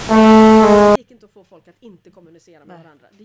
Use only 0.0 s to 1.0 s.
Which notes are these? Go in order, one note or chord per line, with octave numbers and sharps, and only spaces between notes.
A3
G#3